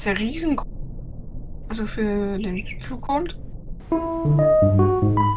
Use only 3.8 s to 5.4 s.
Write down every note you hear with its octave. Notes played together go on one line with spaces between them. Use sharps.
E4
D3
D#5
G2
F#4
G#2
B5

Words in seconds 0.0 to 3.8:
ist ja riesengroß. Also für den Flughund.